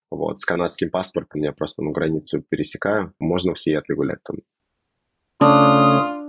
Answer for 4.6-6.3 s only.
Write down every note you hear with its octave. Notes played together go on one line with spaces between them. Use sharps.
C#3 A3 C#4 D4 F4 D#6